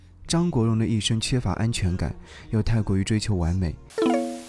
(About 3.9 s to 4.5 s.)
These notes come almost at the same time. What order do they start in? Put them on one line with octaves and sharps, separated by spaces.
A4 E4 B3 F5 C#5